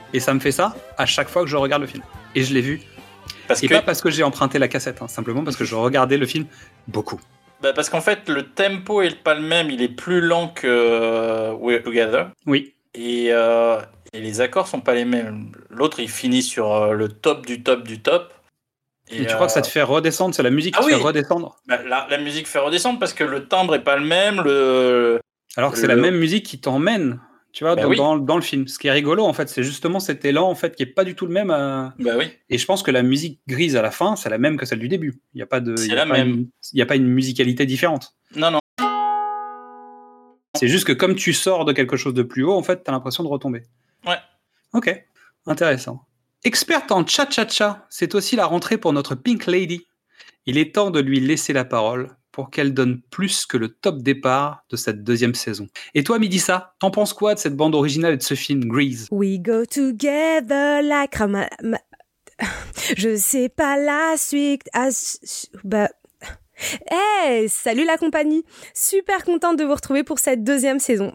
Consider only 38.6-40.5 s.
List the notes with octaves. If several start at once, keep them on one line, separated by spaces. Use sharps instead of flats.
B3 E4 G#4